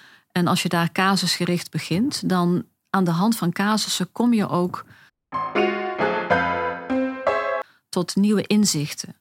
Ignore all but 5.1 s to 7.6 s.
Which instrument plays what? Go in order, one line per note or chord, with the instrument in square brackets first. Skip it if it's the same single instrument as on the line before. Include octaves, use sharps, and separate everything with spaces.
[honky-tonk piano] G#1 C6
G#3 F4 F#4 C#7 D#7 F7
B1 F3 A3 G#4 A5 F#6
F2 B4 F5 F#6 G6
C4
G#4 C5 C#5 E5